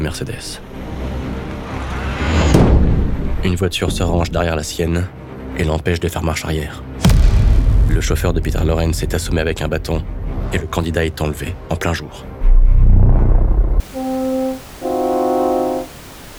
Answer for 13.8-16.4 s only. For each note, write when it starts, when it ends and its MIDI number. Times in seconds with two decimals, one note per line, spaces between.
13.95 14.52 60
14.83 15.80 60
14.83 15.80 63
14.83 15.80 65
14.83 15.80 66